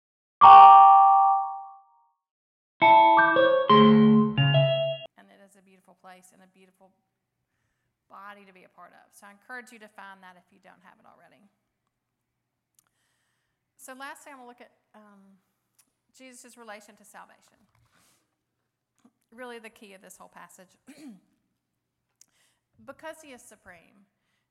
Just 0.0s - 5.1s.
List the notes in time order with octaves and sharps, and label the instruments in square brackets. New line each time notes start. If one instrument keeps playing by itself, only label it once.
[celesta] G5 A#5 C#6 D6
[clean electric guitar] E4 [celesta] A5 C#7
[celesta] D6 G6
[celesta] C5 [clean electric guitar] C#5
[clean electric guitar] D2 A3 C6 [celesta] G#4
[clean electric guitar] C#3 [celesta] F7
[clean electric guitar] E5